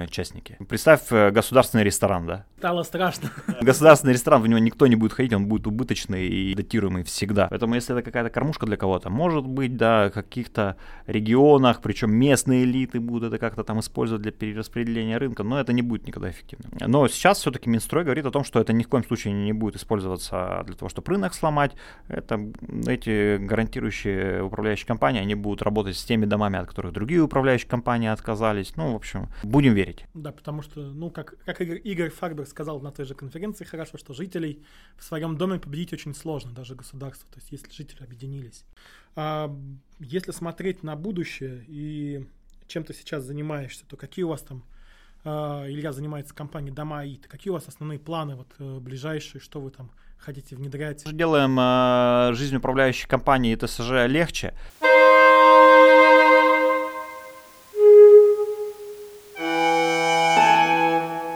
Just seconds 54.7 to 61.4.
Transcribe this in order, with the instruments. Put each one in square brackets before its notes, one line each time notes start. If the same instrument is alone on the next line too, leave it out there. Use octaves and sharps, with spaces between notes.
[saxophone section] D#4 C5
[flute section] G#4
[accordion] E3 [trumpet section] F#5 G5
[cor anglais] G#5 [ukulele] A5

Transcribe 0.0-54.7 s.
э, частники? Представь э, государственный ресторан, да? Стало страшно. Государственный ресторан, в него никто не будет ходить, он будет убыточный и датируемый всегда. Поэтому если это какая-то кормушка для кого-то, может быть, да, в каких-то регионах, причем местные элиты будут это как-то там использовать для перераспределения рынка, но это не будет никогда эффективным. Но сейчас все-таки Минстрой говорит о том, что это ни в коем случае не будет использоваться для того, чтобы рынок сломать. Это эти гарантирующие управляющие компании, они будут работать с теми домами, от которых другие управляющие компании отказались. Ну, в общем, будем верить. Да, потому что, ну, как, как Игорь Фарбер сказал на той же конференции, хорошо, что жителей в своем доме победить очень сложно, даже государство, то есть если жители объединились. А если смотреть на будущее и чем ты сейчас занимаешься, то какие у вас там Uh, Илья занимается компанией Дома АИТ. Какие у вас основные планы вот, uh, ближайшие, что вы там хотите внедрять? Мы делаем uh, жизнь управляющей компании ТСЖ легче